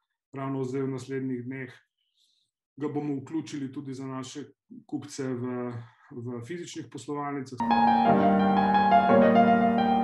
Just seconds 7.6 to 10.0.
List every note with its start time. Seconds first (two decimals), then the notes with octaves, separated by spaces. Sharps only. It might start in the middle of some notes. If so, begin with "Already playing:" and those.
Already playing: A#2 A#5
7.71 G#5
7.87 G5
8.05 G2 D#3 G3 F5
8.22 F5
8.39 G5
8.57 G#5
8.74 G#5
8.91 F5
9.09 A#2 G3 A#3 C#5
9.22 D#5
9.35 F5
9.47 F5
9.61 F5
9.78 G5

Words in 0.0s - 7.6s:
Ravno zdaj, v naslednjih dneh, ga bomo vključili tudi za naše kupce v, v fizičnih poslovalnicah.